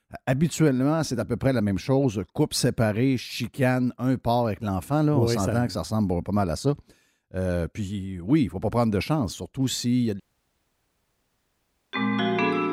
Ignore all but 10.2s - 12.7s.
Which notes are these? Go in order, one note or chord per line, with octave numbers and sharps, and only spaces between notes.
A#2 G#3 C4 G4
F3 A3 F#4
A3 B3 D4 G#4 A4
E6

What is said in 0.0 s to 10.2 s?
Habituellement, c'est à peu près la même chose. Couple séparé, chicane, un part avec l'enfant. Là, on Oui, s'entend ça- que ça ressemble pas mal à ça. Euh, puis oui, il ne faut pas prendre de chance, surtout s'il y a de